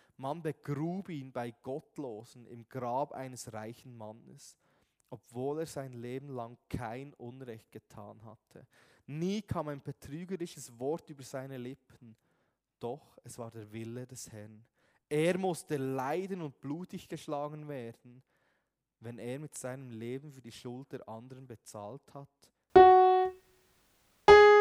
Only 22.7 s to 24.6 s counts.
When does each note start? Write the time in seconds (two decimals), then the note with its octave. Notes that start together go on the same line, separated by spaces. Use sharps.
22.76 F#4
24.28 G#4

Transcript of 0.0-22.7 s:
Man begrub ihn bei Gottlosen im Grab eines reichen Mannes, obwohl er sein Leben lang kein Unrecht getan hatte. Nie kam ein betrügerisches Wort über seine Lippen, doch es war der Wille des Herrn. Er musste leiden und blutig geschlagen werden. Wenn er mit seinem Leben für die Schuld der anderen bezahlt hat,